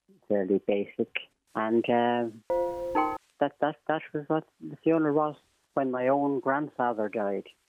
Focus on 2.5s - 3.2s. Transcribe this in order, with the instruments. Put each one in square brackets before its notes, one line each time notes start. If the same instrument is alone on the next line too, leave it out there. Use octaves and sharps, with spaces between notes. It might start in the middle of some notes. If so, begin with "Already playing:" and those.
Already playing: [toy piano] F4 C5 F5
D#4 A#4 G5 C6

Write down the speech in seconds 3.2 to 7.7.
that that that was what the funeral was. When my own grandfather died,